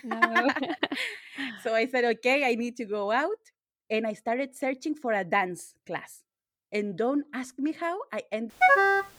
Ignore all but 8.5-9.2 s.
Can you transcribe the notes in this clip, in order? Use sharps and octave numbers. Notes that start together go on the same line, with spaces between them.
F#5
C#5
G4